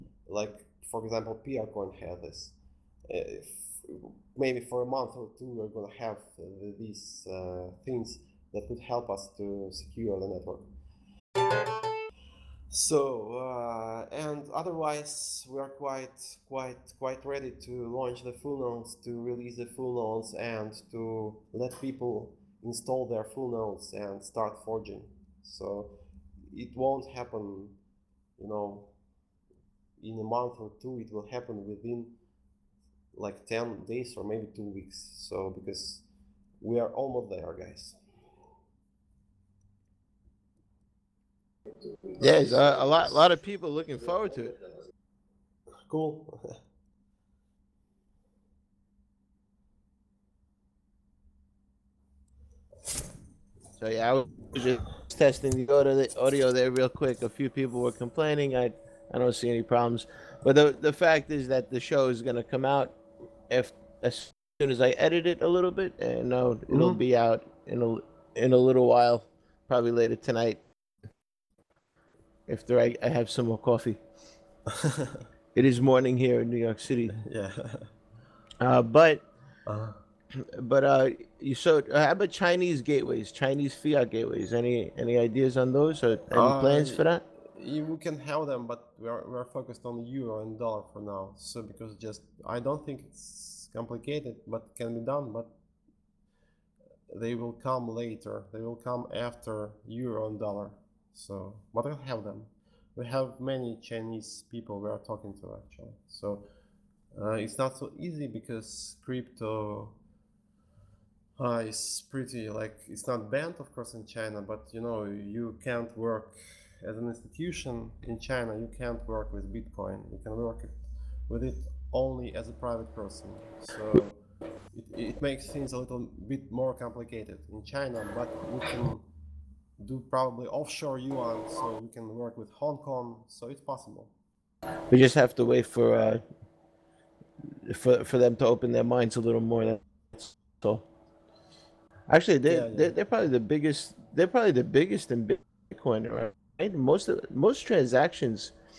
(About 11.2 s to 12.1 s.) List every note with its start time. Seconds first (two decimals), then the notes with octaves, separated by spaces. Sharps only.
11.35 G3 A5
11.50 D3 G#3 D4 C5
11.66 A3
11.83 A4